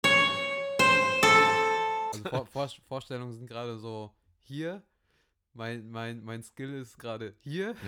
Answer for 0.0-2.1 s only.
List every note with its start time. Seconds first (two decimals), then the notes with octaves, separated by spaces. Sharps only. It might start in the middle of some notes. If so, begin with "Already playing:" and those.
0.04 C#5
0.79 C5
1.23 A4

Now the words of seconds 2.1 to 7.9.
Also Vor Vor Vorstellungen sind gerade so hier. Mein, mein, mein Skill ist gerade hier.